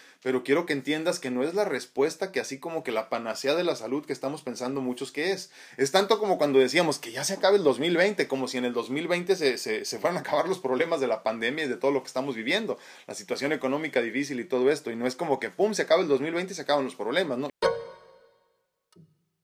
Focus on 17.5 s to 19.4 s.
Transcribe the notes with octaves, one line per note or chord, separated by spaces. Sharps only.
A#4 C5 C#5 F#5 C6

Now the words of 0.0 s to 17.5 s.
pero quiero que entiendas que no es la respuesta que así como que la panacea de la salud que estamos pensando muchos que es. Es tanto como cuando decíamos que ya se acabe el 2020, como si en el 2020 se, se, se fueran a acabar los problemas de la pandemia y de todo lo que estamos viviendo, la situación económica difícil y todo esto, y no es como que pum, se acaba el 2020 y se acaban los problemas, ¿no?